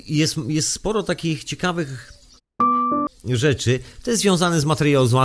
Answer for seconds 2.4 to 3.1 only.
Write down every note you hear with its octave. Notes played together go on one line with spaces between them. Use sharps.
B3 D6
D4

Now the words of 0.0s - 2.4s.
jest, jest sporo takich ciekawych